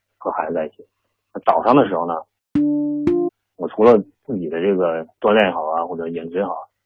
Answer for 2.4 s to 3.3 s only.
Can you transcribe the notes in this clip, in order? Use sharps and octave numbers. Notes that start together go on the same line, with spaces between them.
D4
F4